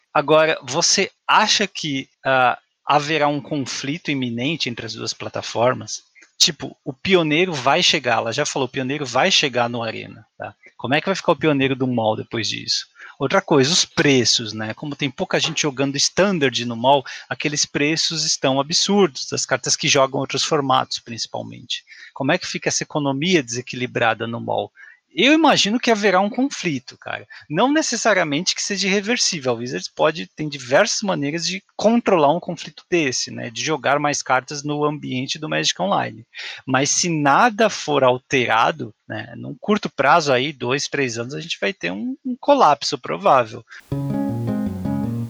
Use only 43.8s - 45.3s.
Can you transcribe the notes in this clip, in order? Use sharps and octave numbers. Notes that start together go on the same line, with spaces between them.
C#3
G#3 C#4
A#2
G#3 C4
F#2
C#3 G#3 C#4
A#2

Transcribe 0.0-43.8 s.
agora, você acha que uh, haverá um conflito iminente entre as duas plataformas? Tipo, o pioneiro vai chegar, ela já falou, o pioneiro vai chegar no Arena, tá? Como é que vai ficar o pioneiro do mall depois disso? Outra coisa, os preços, né? Como tem pouca gente jogando standard no mall, aqueles preços estão absurdos, das cartas que jogam outros formatos, principalmente. Como é que fica essa economia desequilibrada no mall? Eu imagino que haverá um conflito, cara. Não necessariamente que seja irreversível. A Wizards pode tem diversas maneiras de controlar um conflito desse, né? De jogar mais cartas no ambiente do Magic Online. Mas se nada for alterado, né, num curto prazo aí, dois, três anos, a gente vai ter um, um colapso provável